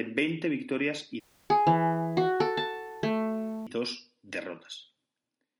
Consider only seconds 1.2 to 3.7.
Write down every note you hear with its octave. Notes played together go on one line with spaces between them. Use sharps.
G#4
E3
F#4
A4
A5
A3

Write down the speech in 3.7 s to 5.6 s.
2 derrotas.